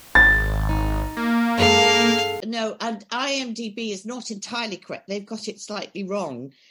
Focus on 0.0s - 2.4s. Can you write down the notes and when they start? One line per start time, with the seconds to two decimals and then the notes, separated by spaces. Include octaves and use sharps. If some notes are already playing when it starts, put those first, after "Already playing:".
0.15 G#1 A6
0.69 D#4
1.17 A#3
1.58 G2 G#3 A4 F5